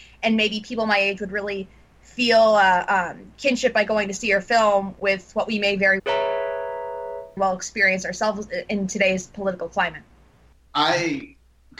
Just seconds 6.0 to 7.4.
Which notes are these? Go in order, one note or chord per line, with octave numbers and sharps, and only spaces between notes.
G#4 B4 C#5 E5 A#5